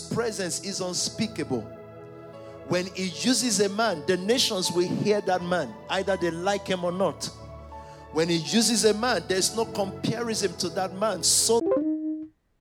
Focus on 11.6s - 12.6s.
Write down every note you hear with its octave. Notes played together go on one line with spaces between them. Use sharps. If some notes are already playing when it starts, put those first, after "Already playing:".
E4
G4
C5
D4
D#4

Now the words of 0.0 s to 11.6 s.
presence is unspeakable. When He uses a man, the nations will hear that man, either they like him or not. When he uses a man, there's no comparison to that man. So,